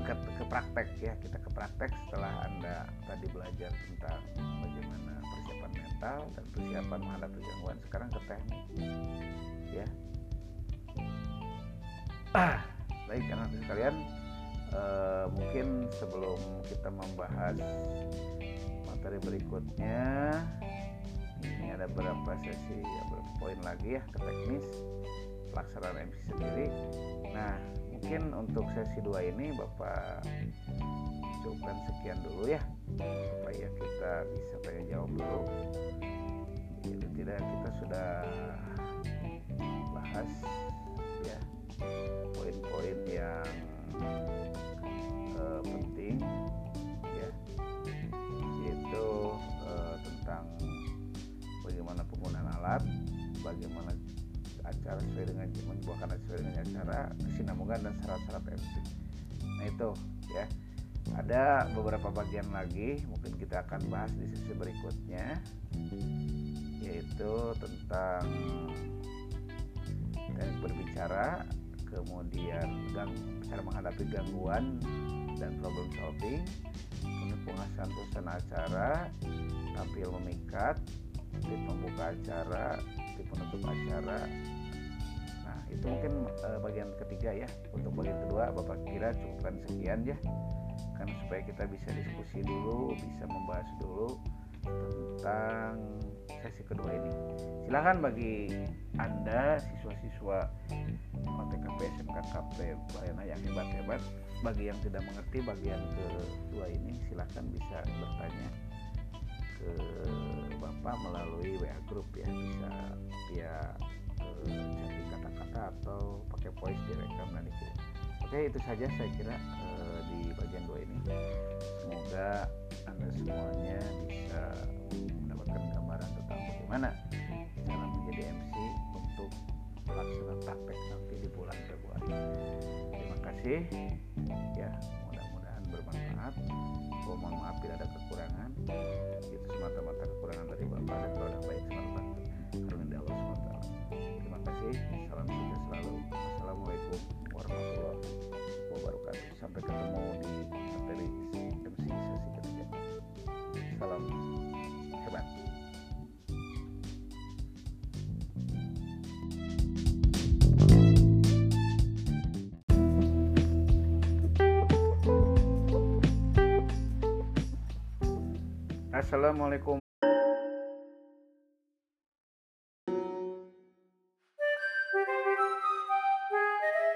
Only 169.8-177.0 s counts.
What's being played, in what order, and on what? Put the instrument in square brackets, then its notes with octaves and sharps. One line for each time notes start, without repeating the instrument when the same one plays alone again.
[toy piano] D4 E4 C#5
[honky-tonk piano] F#3
[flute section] D5
G6
G4
C5
G4
E6
D#6
G5
G#4
D#5
E5